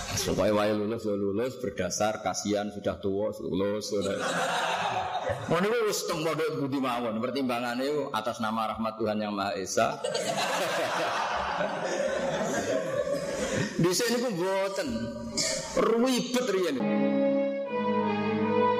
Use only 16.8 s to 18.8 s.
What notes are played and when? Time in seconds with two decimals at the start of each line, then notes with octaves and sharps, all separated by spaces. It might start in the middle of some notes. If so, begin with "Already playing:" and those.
Already playing: D#3 G#3 C#4
16.91 C#5
17.67 G#2 D#3 A3 D#4 B4
18.06 G#4
18.44 B4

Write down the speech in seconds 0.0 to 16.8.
Supaya wae lulus ya lulus berdasar kasihan sudah tua lulus sudah. Mau niku wis teng budi mawon pertimbangannya atas nama rahmat Tuhan yang Maha Esa. Di sini pun buatan ribet rian